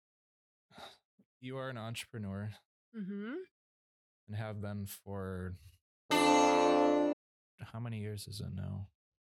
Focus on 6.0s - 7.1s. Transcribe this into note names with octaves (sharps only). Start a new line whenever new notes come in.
F2 D4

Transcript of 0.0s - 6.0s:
You are an entrepreneur. Mm-hmm. and have been for